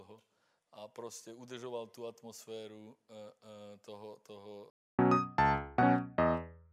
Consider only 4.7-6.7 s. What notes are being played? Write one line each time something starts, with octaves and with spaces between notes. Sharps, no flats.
B2 F#3 C#4
D#6
C#2 A5
B2 F#3 C#4 F#5
E2 D#5